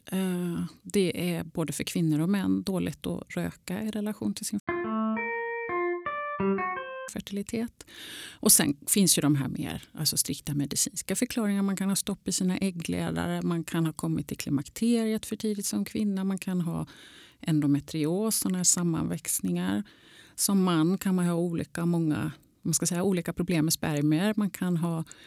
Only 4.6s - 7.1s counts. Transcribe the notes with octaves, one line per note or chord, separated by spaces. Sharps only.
F4
A3
A#4
F4
D5
G3
F#4
C5